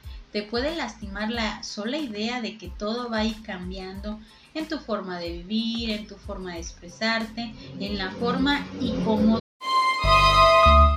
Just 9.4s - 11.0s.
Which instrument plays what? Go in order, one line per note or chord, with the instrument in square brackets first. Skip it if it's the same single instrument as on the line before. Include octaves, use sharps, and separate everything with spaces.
[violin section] C6
[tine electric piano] G1 [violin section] E5 C6 D#6
[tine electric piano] D2 D#6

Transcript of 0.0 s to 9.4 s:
te puede lastimar la sola idea de que todo va a ir cambiando en tu forma de vivir, en tu forma de expresarte, en la forma y como